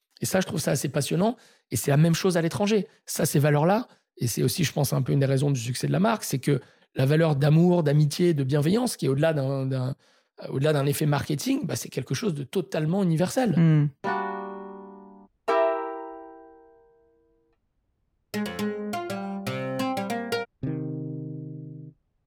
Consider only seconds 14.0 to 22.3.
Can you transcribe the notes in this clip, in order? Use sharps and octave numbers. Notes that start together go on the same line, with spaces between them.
G3 A#3 D4 F#4
E4 G4 A#4 E5 A#5
G#3
F2
G#3
F4
G3
C3
C4
G3
A#3
A#4
C3 D#3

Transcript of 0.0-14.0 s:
Et ça, je trouve ça assez passionnant. Et c'est la même chose à l'étranger. Ça, ces valeurs-là, et c'est aussi, je pense, un peu une des raisons du succès de la marque, c'est que la valeur d'amour, d'amitié, de bienveillance, qui est au-delà d'un, au-delà d'un effet marketing, bah, c'est quelque chose de totalement universel. Hmm.